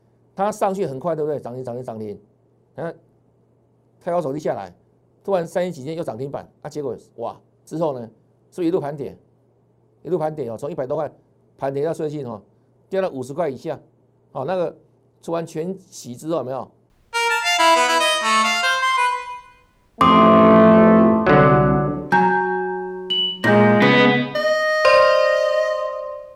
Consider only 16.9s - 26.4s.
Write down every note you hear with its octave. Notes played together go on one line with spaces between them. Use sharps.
A#4
A5
F5
E4
B3
E4
D#5
A3
F5
C5
C6
B4
A1 F2 A3 C6 D6 D#6
C2 D3 F#3
F#3 G#5 A#5 G6
F#7
A#2 G#3 G6 A#6
C#3 B3 B4
D#5
C5 D5 C6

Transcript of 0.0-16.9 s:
它上去很快，对不对？涨停涨停涨停，嗯，太高手低下来，突然三级警戒又涨停板，啊，结果哇！之后呢，是一路盘点，一路盘点哦，从一百多块盘点到最近哦，跌到五十块以下，好，那个出完全洗之后没有？